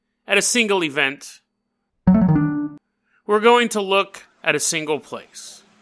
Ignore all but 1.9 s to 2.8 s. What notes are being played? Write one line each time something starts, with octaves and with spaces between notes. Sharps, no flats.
F#3
A3
F#3
D#3
D4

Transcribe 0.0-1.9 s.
at a single event,